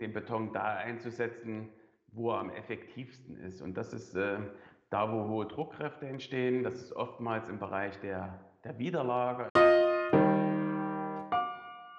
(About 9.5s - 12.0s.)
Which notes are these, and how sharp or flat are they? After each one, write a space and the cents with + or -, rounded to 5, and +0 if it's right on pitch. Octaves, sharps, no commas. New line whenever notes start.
F4 +15 D#5 +0
D#3 +0 G3 +0 C5 +45
F5 +45 D6 +0